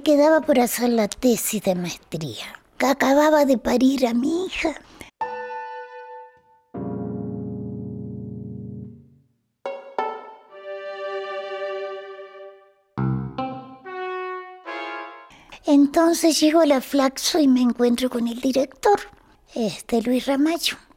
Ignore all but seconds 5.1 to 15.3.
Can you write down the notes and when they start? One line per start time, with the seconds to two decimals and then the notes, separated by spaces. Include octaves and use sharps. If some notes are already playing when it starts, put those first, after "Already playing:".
5.21 B4 A5
6.74 F2 A#2 C#3 G3 A#3
9.66 C#5
9.98 A4
10.53 G4 D5
12.98 C2
13.38 C4
13.86 F#4
14.65 E4 F4 G#4 A#4 C5 C#5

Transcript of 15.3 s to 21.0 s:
Entonces llego a la Flaxo y me encuentro con el director, este Luis Ramayo,